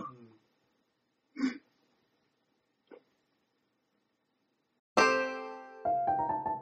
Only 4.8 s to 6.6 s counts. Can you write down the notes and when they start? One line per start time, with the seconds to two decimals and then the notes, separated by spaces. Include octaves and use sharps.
4.97 C4 G4 A4 C5
5.85 F5
6.07 G5
6.19 A#5
6.29 A5
6.46 A5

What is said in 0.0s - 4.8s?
う。うん